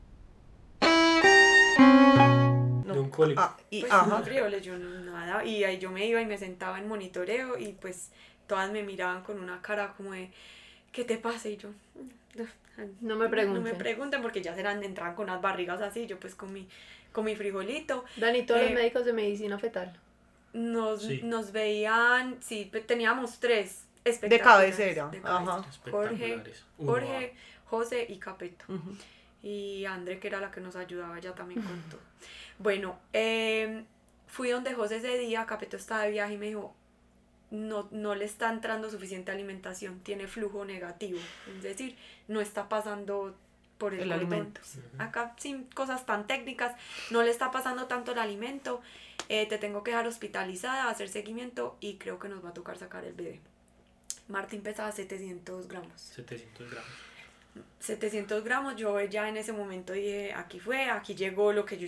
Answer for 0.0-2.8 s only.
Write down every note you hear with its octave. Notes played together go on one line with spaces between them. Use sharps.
E4
G4 A#5
C4 C#4
B2 G#5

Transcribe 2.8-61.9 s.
no. De un cólico. Ah, y, Pues ajá. unos frijoles, yo no, nada. Y ahí yo me iba y me sentaba en monitoreo y pues todas me miraban con una cara como de, ¿qué te pasa? Y yo, No me No pregunten. me pregunten porque ya serán, entran con unas barrigas así, yo pues con mi, con mi frijolito. Dani, todos Eh, los médicos de medicina fetal. Nos, Sí. nos veían, sí, teníamos tres De cabecera, de cabecera. ajá. Jorge, Jorge, José y Capeto. Y André, que era la que nos ayudaba, ya también contó. Bueno, eh, fui donde José ese día, Capeto estaba de viaje y me dijo, no, no le está entrando suficiente alimentación, tiene flujo negativo. Es decir, no está pasando por el, El alimento. Acá sin cosas tan técnicas, no le está pasando tanto el alimento, eh, te tengo que dejar hospitalizada, hacer seguimiento y creo que nos va a tocar sacar el bebé. Martín pesaba 700 gramos. 700 gramos. 700 gramos, yo ya en ese momento dije, aquí fue, aquí llegó lo que yo